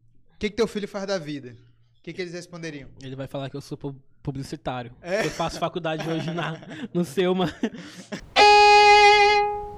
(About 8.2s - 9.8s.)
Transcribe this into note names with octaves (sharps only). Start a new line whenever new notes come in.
G#4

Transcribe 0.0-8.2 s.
o que que teu filho faz da vida? O que que eles responderiam? Ele vai falar que eu sou pu- publicitário. É? Eu faço faculdade hoje na, no Selma.